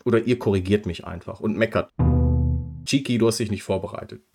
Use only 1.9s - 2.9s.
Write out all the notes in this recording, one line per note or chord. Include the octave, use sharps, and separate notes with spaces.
D#2 B2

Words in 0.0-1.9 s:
Oder ihr korrigiert mich einfach und meckert.